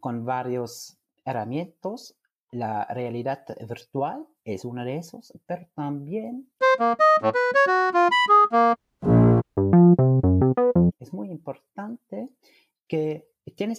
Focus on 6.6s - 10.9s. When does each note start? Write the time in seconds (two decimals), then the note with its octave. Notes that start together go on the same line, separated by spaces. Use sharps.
6.62 C5
6.79 A#3
7.00 D#5
7.22 A2
7.34 B4
7.55 C#5
7.67 F#4
7.94 F4
8.11 B5
8.29 G#4
8.52 A#3
9.04 A#1
9.57 G2
9.73 F3
9.99 C3
10.23 F#2
10.41 C3
10.57 B3
10.75 F2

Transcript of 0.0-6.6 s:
con varios herramientas. La realidad virtual es una de esos, pero también